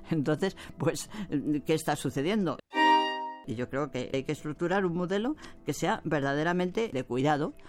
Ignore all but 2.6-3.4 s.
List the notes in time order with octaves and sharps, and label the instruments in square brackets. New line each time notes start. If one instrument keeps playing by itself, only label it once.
[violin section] C4 D#4 G4 A#5